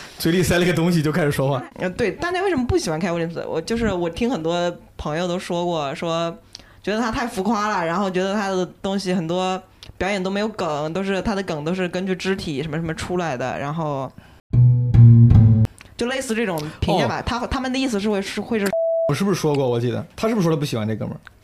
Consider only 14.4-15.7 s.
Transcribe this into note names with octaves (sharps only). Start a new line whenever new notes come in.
B2
A#2
A#2
A2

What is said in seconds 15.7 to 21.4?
就类似这种评价吧。他他们的意思是会是会是我是不是说过？我记得他是不是说他不喜欢这哥们儿？